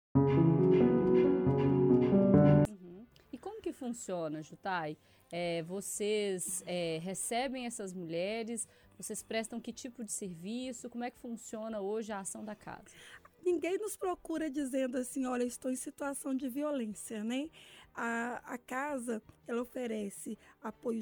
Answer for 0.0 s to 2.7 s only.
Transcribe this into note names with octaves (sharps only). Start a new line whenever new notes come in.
C#3
E3
F#3
B3
F#3
C#4
C#3
F#3
B2
G3
D3